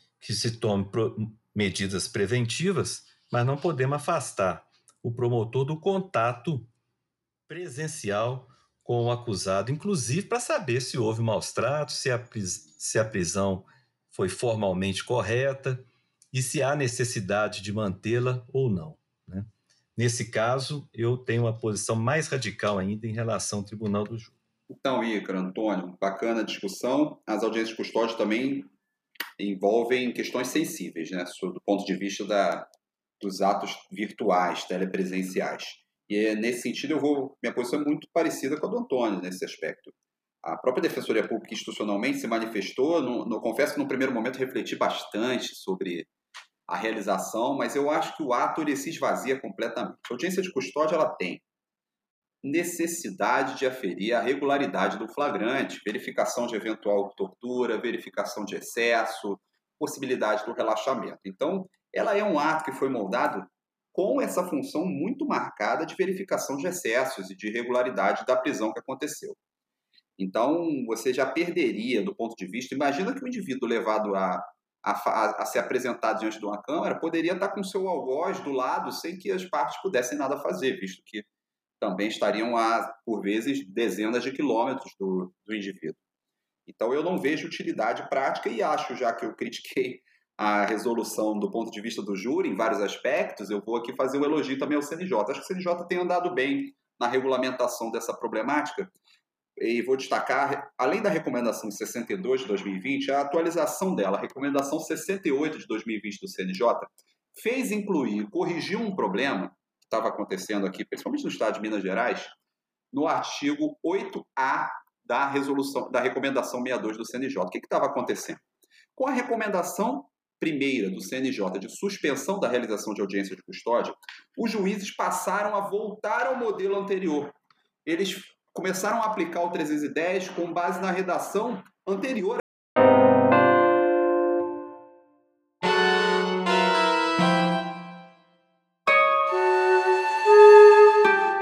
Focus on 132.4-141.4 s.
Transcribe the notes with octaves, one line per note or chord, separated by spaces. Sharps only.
G#2 C3 B3 C4 D#4
D4 F4 C5
F#3 G#3 F#4 A4 F#5 A5
F4 A#4 B4 E5
E4
F3 C5 E5 G5
C#5 D#5 C#6 D#6
F#4 A5
G#4
G4